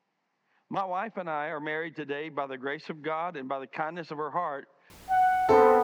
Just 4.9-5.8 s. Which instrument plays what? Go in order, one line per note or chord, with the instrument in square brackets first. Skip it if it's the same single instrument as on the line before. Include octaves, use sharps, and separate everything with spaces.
[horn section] F#5
[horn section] B3 C4 [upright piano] A4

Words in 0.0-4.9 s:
My wife and I are married today by the grace of God and by the kindness of her heart,